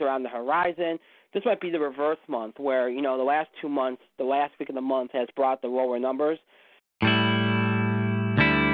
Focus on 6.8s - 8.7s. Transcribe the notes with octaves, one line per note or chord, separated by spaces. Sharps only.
A2 G3 E4
D2 D3 G3 E4